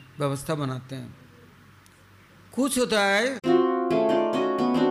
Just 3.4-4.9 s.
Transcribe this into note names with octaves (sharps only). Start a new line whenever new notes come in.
C4 F4 F#4
A3 C#4 G#4
D#4 F4 D5
C#4 F#4 D#5
B3
C4 D4 F#4